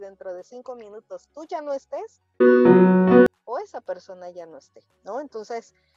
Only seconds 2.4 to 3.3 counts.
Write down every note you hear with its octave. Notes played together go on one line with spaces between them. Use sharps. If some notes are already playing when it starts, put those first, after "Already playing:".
Already playing: B3 F#4
F#3
B3 F#4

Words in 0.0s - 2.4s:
dentro de cinco minutos tú ya no estés